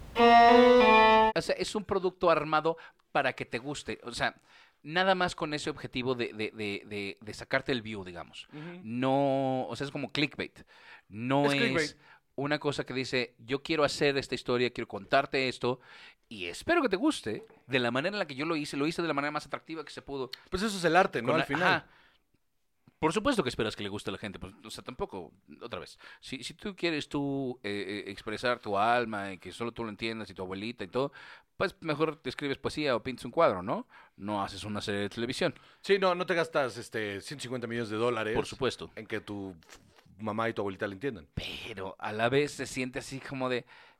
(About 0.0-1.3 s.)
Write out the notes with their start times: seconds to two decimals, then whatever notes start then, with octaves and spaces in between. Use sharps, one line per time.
0.17 A#3
0.49 B3
0.80 A3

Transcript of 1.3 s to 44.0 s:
O sea, es un producto armado para que te guste. O sea, nada más con ese objetivo de, de, de, de, de sacarte el view, digamos. No, o sea, es como clickbait. No Es es, clickbait. una cosa que dice, yo quiero hacer esta historia, quiero contarte esto, y espero que te guste. De la manera en la que yo lo hice, lo hice de la manera más atractiva que se pudo. Pues eso es el arte, ¿no? Con Al la- final. ajá. Por supuesto que esperas que le guste a la gente, pues, o sea, tampoco, otra vez, si, si tú quieres tú eh, eh, expresar tu alma y que solo tú lo entiendas y tu abuelita y todo, pues mejor te escribes poesía o pintas un cuadro, ¿no? No haces una serie de televisión, Sí, no, no te gastas este 150 millones de dólares. por supuesto. En que tu mamá y tu abuelita le entiendan. Pero a la vez se siente así como de...